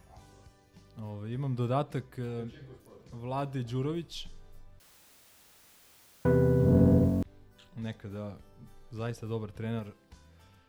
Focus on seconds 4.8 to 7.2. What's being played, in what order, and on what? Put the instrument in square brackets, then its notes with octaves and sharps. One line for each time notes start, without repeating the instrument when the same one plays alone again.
[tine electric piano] E2 C3 B4
[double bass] F#1